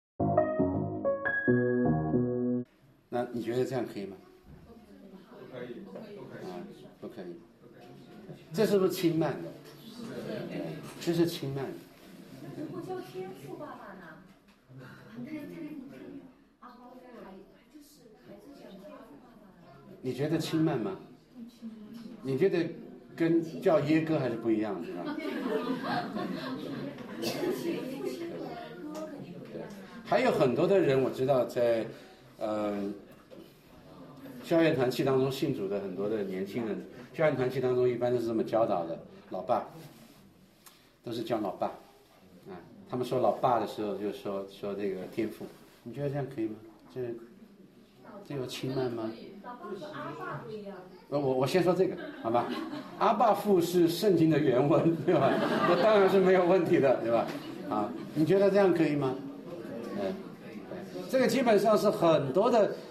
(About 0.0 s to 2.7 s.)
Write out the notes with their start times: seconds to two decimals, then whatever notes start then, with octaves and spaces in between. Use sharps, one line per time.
0.19 G#1
0.37 D#5
0.59 F#2
0.73 G#1
1.05 C#5
1.25 G#6
1.47 B2
1.85 D#2
2.13 B2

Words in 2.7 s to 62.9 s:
那你觉得这样可以吗？不可以，不可以，啊，不可以，这是不是轻慢的？这是轻慢的。如果叫天赋爸爸呢？你觉得轻慢吗？你觉得跟叫耶哥还是不一样，是吧？还有很多的人我知道在，呃，校园团契当中信主的很多的年轻人，校园团契当中一般都是这么教导的，老爸，都是叫老爸，啊，他们说老爸的时候就说说这个天赋，你觉得这样可以吗？这这有轻慢吗？我我先说这个，好吧？阿爸父是圣经的原文， 对吧？那当然是没有问题的，对吧？啊，你觉得这样可以吗？嗯，这个基本上是很多的